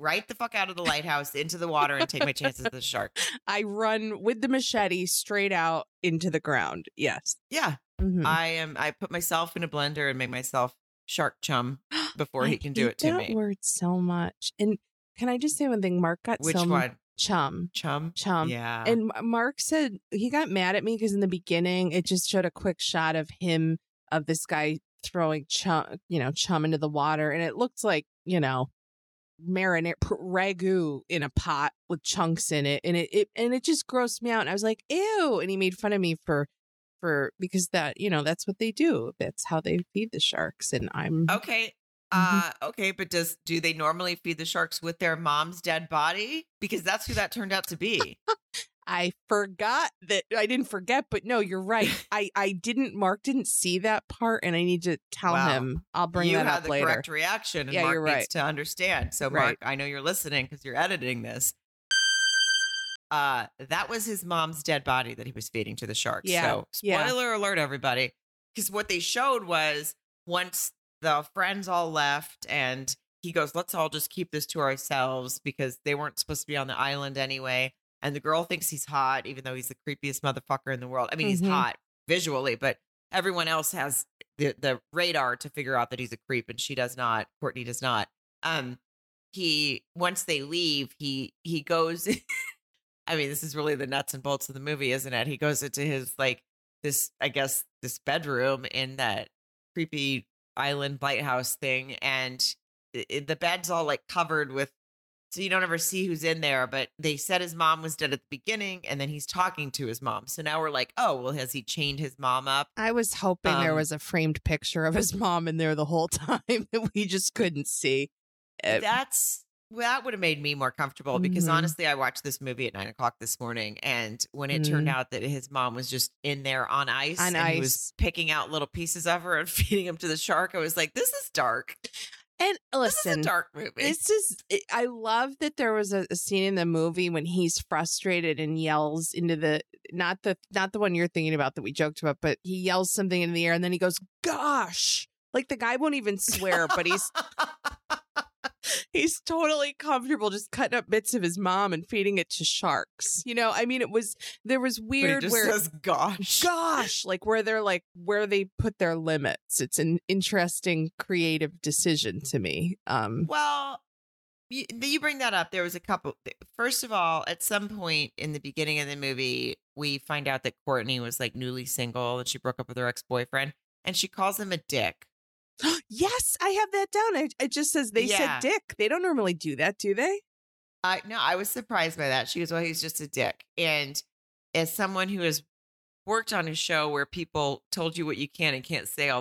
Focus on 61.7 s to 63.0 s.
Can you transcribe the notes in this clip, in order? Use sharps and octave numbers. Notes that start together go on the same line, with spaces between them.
G6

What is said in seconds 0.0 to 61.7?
right the fuck out of the lighthouse into the water and take my chances with the shark. I run with the machete straight out into the ground. Yes. Yeah. Mhm. I am I put myself in a blender and make myself shark chum before he can do it to me. word so much. And can I just say one thing? Mark got Which some one? chum. Chum? Chum. yeah. And Mark said he got mad at me because in the beginning it just showed a quick shot of him of this guy throwing chum, you know, chum into the water, and it looked like you know, marinade ragu in a pot with chunks in it, and it, it and it just grossed me out. And I was like, ew, and he made fun of me for for because that you know that's what they do. That's how they feed the sharks, and I'm okay. Mm-hmm. Uh okay, but does do they normally feed the sharks with their mom's dead body? Because that's who that turned out to be. I forgot that I didn't forget, but no, you're right. I I didn't. Mark didn't see that part, and I need to tell Wow. him. I'll bring you that had up the later. correct reaction, and Yeah, Mark you're needs right. to understand. So, Right. Mark, I know you're listening because you're editing this.